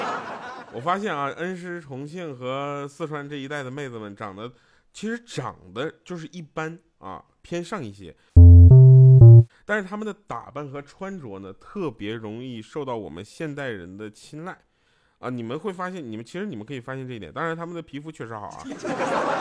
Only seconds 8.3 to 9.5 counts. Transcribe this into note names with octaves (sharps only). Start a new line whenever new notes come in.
F2
C3
A#2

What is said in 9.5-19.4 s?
但是她们的打扮和穿着呢，特别容易受到我们现代人的青睐啊。你们会发现，你们其实你们可以发现这一点。当然，她们的皮肤确实好啊。